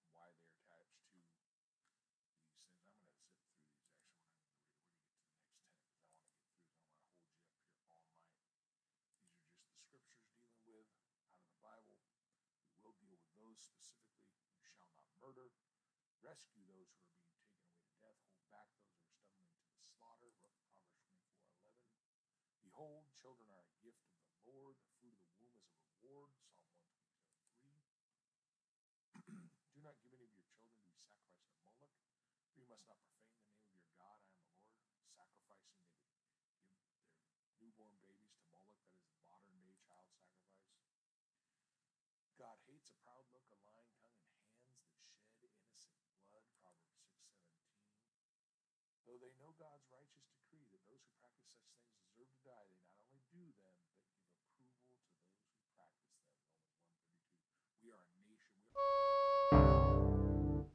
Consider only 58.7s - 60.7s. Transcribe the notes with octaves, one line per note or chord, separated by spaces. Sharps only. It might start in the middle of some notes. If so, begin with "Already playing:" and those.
C#5
C2 G2 D3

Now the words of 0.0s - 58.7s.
why they're attached to these things. I'm going to zip through these. Actually, when I'm going to read it, we're going to get to the next tenet because I want to get through. I don't want to hold you up here all night. These scriptures dealing with out of the Bible. We will deal with those specifically. You shall not murder. Rescue those who are being taken away to death. Hold back those who are stumbling to the slaughter. Proverbs 24 11. Behold, children are a gift of the Lord. The fruit of the womb is a reward. Psalm 127 3. Do not give any of your children to be sacrificed to Moloch. For you must not profane the name of your God. I am the Lord. Sacrificing, they would give their newborn babies to Moloch. That is day child sacrifice. God hates a proud look, a lying tongue, and hands that shed innocent blood. Proverbs 6 17. Though they know God's righteous decree that those who practice such things deserve to die, they not only do them, but give approval to those who practice them. Romans 132. We are a nation, we